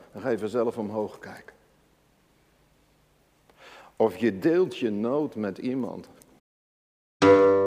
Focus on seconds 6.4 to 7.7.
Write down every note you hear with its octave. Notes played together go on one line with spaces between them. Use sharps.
G2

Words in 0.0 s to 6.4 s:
Dan ga je vanzelf omhoog kijken. Of je deelt je nood met iemand.